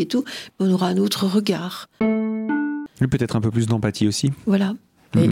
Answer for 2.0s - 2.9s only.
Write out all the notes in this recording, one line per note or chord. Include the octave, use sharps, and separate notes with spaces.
A3 A4
D4